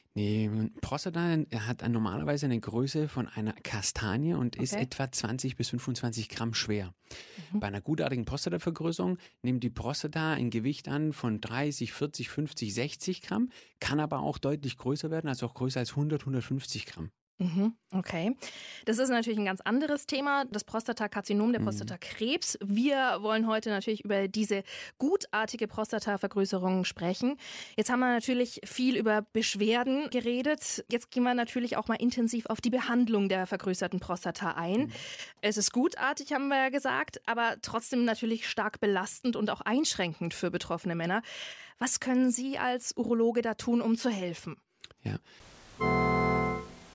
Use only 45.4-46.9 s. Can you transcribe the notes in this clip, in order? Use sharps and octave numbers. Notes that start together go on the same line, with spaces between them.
C#2 C3 F3 B3 A4 C6